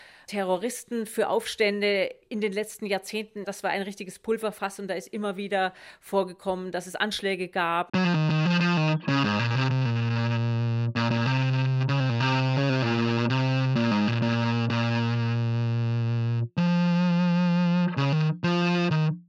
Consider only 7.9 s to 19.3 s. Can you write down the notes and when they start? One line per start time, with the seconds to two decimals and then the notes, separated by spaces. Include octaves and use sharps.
7.94 F#3
8.05 F3
8.14 D#3
8.30 D#3
8.45 F3
8.60 F3
8.77 D#3
9.08 C#3
9.24 G#2
9.39 A#2
9.55 C3
9.71 C3
9.85 A#2
10.96 A#2
11.11 A#2
11.26 C3
11.89 C#3
12.00 C3
12.09 A#2
12.20 C3
12.57 C#3
12.69 C3
12.82 A#2
13.30 C3
13.76 A#2
13.91 G#2
14.08 A#2
14.22 A#2
14.70 A#2
16.57 F3
17.97 C#3
18.12 D#3
18.44 F3
18.91 D#3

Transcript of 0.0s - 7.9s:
Terroristen, für Aufstände in den letzten Jahrzehnten. Das war ein richtiges Pulverfass und da ist immer wieder vorgekommen, dass es Anschläge gab